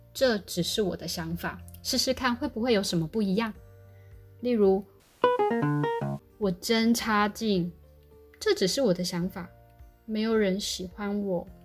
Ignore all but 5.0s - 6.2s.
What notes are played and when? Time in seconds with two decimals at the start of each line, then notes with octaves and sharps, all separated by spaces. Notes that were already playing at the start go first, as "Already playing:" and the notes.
5.24 B4
5.39 G#4
5.51 A#3
5.62 D3
5.84 A#4
6.01 C#2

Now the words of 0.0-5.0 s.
“这只是我的想法”，试试看会不会有什么不一样。例如，